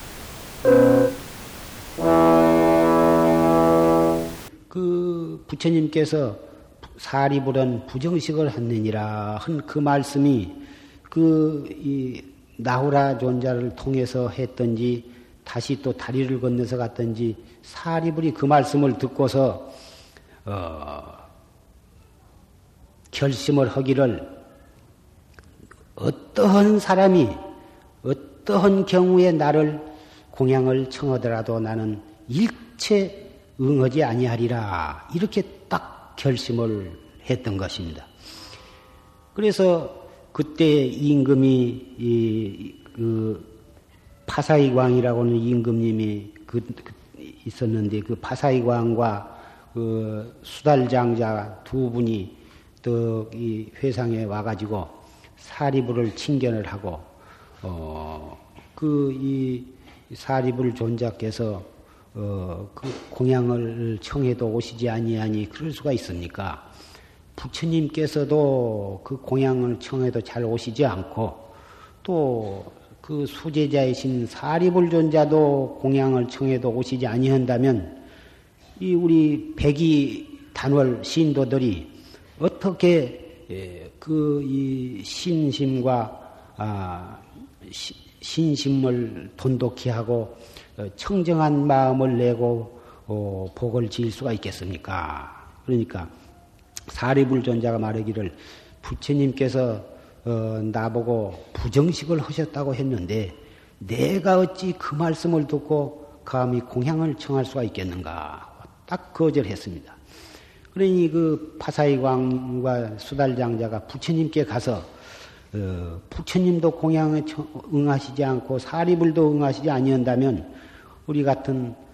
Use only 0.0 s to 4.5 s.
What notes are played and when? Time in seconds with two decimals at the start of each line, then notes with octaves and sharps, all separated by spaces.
0.65 B2 C#4 B4 C5
2.00 E2 E3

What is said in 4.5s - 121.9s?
그 부처님께서 사리불은 부정식을 했느니라 한 그 말씀이 그 나후라 존자를 통해서 했던지 다시 또 다리를 건너서 갔던지 사리불이 그 말씀을 듣고서 어, 결심을 하기를 어떠한 사람이 어떠한 경우에 나를 공양을 청하더라도 나는 일체 응하지 아니하리라. 이렇게 딱 결심을 했던 것입니다. 그래서 그때 임금이 이, 그 파사이 광이라고는 임금님이 그, 그 있었는데 그 파사이 광과 그 수달장자 두 분이 또 이 회상에 와가지고 사리부를 칭견을 하고 어그이 사리불 존자께서 어, 그 공양을 청해도 오시지 아니하니 그럴 수가 있습니까? 부처님께서도 그 공양을 청해도 잘 오시지 않고 또 그 수제자이신 사리불 존자도 공양을 청해도 오시지 아니한다면 이 우리 백이 단월 신도들이 어떻게 예, 그이 신심과 아, 신심을 돈독히 하고 어, 청정한 마음을 내고 어, 복을 지을 수가 있겠습니까? 그러니까 사리불 존자가 말하기를 부처님께서 어, 나보고 부정식을 하셨다고 했는데 내가 어찌 그 말씀을 듣고 감히 공양을 청할 수가 있겠는가? 딱 거절했습니다. 그러니 그 파사이광과 수달장자가 부처님께 가서 어, 부처님도 공양에 응하시지 않고 사리불도 응하시지 아니한다면 우리 같은